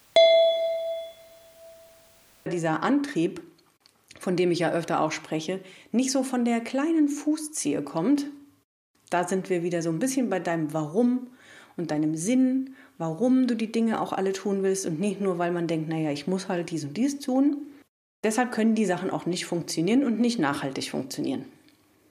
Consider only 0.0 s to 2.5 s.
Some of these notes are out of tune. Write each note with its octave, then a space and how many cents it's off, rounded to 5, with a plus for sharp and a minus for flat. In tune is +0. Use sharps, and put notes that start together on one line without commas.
E5 +5